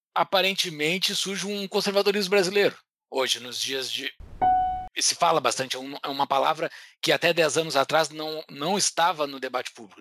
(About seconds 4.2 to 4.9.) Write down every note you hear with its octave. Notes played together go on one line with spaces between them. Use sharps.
F#5